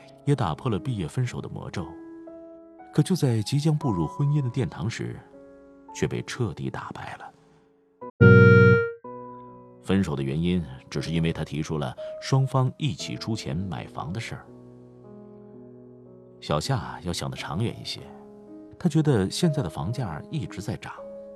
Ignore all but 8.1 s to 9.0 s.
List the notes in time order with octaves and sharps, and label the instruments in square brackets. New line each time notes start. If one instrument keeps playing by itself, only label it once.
[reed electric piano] G#2 B2 F#3 [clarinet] A#4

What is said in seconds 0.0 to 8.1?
也打破了毕业分手的魔咒。可就在即将步入婚姻的殿堂时，却被彻底打败了。